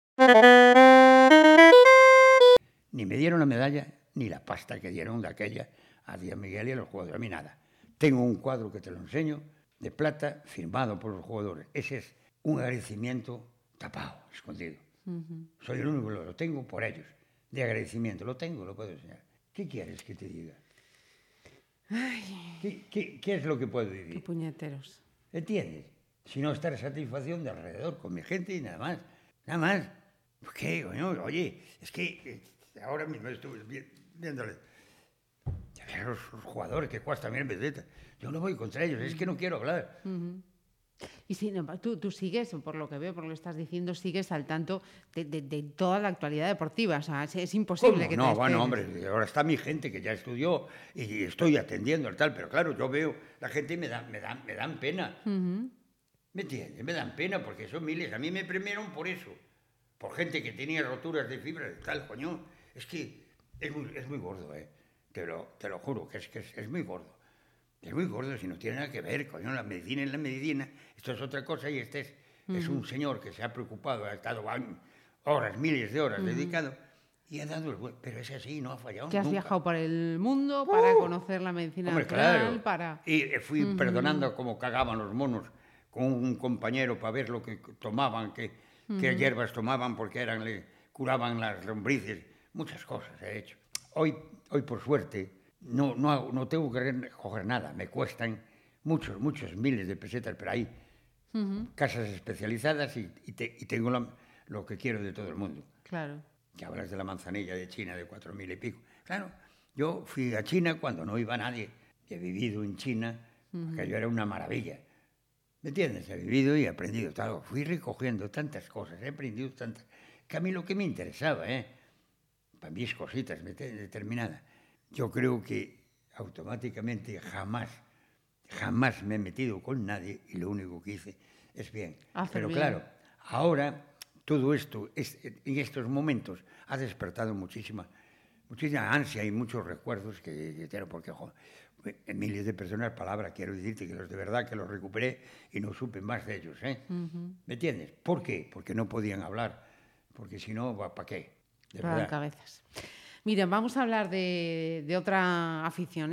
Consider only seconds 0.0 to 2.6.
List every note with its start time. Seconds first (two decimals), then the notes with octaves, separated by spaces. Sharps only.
0.20 C4
0.28 B3
0.34 A3
0.42 B3
0.75 C4
1.30 D#4
1.44 D#4
1.57 E4
1.72 B4
1.85 C5
2.40 B4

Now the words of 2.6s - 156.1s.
Ni me dieron la medalla ni la pasta que dieron de aquella a Díaz Miguel y a los jugadores. A mí nada. Tengo un cuadro que te lo enseño de plata firmado por los jugadores. Ese es un agradecimiento tapado, escondido. Soy el único que lo tengo por ellos. De agradecimiento. Lo tengo, lo puedo enseñar. ¿Qué quieres que te diga? ¿Qué, qué, qué es lo que puedo Qué vivir? puñeteros. ¿Entiendes? Si no estar satisfacción de alrededor con mi gente y nada más. Nada más. ¿Por qué? Oye, es que eh, ahora mismo estuve vi- viéndole. Los jugadores que cuestan bien pesetas. Yo no voy contra ellos, es que no quiero hablar. Y sin embargo, tú, tú sigues, por lo que veo, por lo que estás diciendo, sigues al tanto de, de- de toda la actualidad deportiva. O sea, es, es imposible ¿Cómo? que No, te bueno, hombre, ahora está mi gente que ya estudió y estoy atendiendo al tal, pero claro, yo veo la gente me dan, me dan, me dan pena. ¿Me entiendes? Me dan pena porque son miles. A mí me premiaron por eso. Por gente que tenía roturas de fibra de tal, coño. Es que es muy, es muy gordo, ¿eh? Te lo, te lo juro, que es, que es, es muy gordo. Es muy gordo si no tiene nada que ver, coño. La medicina es la medicina. Esto es otra cosa y este es, es un señor que se ha preocupado, ha estado horas, miles de horas dedicado y ha dado el buen. Pero es así, no ha fallado. Que has nunca. viajado por el mundo para ¡Uh! conocer la medicina Hombre, natural, claro. para... Y eh, fui perdonando cómo cagaban los monos con un compañero para ver lo que tomaban, qué, qué hierbas tomaban, porque eran, le curaban las lombrices. Muchas cosas he hecho. Hoy, hoy por suerte, no, no, no tengo que coger nada. Me cuestan muchos, muchos miles de pesetas, pero hay casas especializadas y, y te- y tengo la- lo que quiero de todo el mundo Claro. que hablas de la manzanilla de China de cuatro mil y pico. Claro, yo fui a China cuando no iba nadie. He vivido en China, aquello era una maravilla. ¿Me entiendes? He vivido y he aprendido tal. Fui recogiendo tantas cosas, he aprendido tantas. Que a mí lo que me interesaba, ¿eh? Para mis cositas determinadas. Yo creo que automáticamente jamás, jamás me he metido con nadie y lo único que hice es bien. Hacer Pero bien. claro, ahora todo esto, es- en estos momentos, ha despertado muchísima, muchísima ansia y muchos recuerdos que, que tengo, porque jo, miles de personas, palabras, quiero decirte que los de verdad que los recuperé y no supe más de ellos, ¿eh? ¿Me entiendes? ¿Por qué? Porque no podían hablar, porque si no, ¿para qué? De verdad. cabezas. Mira, vamos a hablar de, de otra afición.